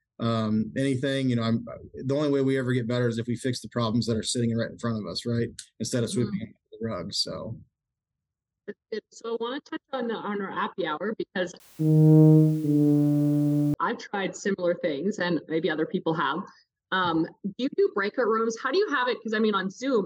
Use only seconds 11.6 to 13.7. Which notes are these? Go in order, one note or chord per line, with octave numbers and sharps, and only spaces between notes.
D#3
D3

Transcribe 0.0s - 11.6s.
um, anything. You know, I'm the only way we ever get better is if we fix the problems that are sitting right in front of us, right? Instead of sweeping mm-hmm. the rug. So. So I want to touch on on our happy hour because